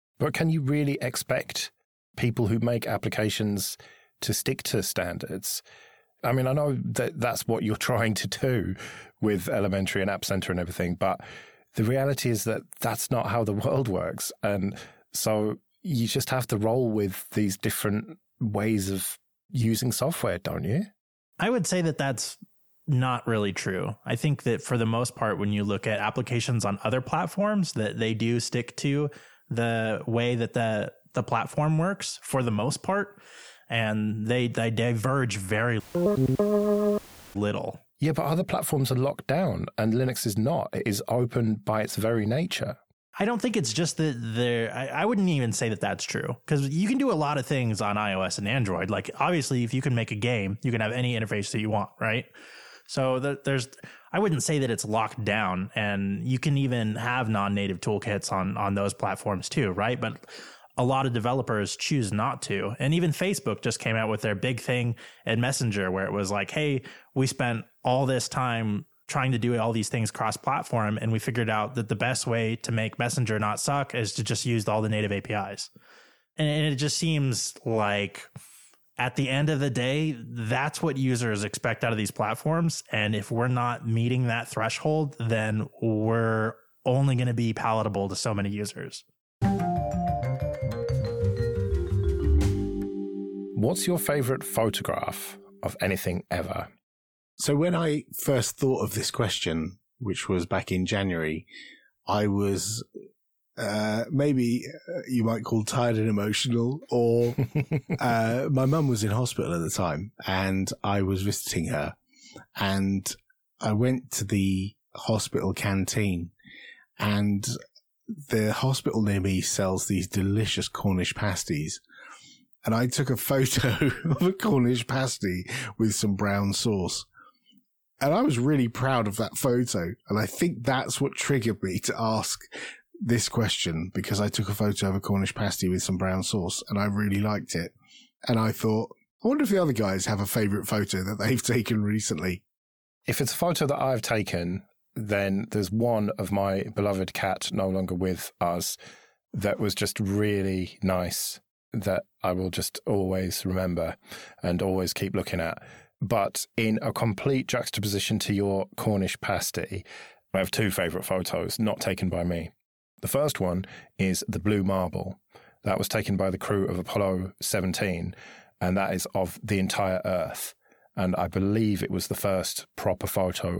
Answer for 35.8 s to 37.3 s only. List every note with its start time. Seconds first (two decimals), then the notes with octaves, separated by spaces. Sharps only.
35.95 F3
36.06 G#3
36.17 C3
36.28 C3
36.39 G#3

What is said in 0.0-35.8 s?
But can you really expect people who make applications to stick to standards? I mean, I know that that's what you're trying to do with elementary and app center and everything, but the reality is that that's not how the world works. And so you just have to roll with these different ways of using software, don't you? I would say that that's not really true. I think that for the most part, when you look at applications on other platforms, that they do stick to the way that the the platform works for the most part, and they they diverge very